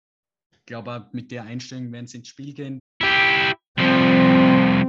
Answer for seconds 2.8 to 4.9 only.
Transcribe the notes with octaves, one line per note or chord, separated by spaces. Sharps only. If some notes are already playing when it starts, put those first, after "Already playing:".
E4 G4
C2 F3 C4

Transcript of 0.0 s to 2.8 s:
glaube, mit der Einstellung werden sie ins Spiel gehen.